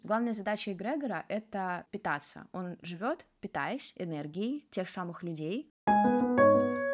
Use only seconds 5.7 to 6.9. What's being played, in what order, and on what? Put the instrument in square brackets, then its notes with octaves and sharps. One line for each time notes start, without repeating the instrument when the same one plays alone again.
[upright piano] G#3 G#5
B3
B3
G#2 C#5
B3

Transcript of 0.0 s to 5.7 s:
Главная задача эгрегора— это питаться. Он живет, питаясь энергией тех самых людей,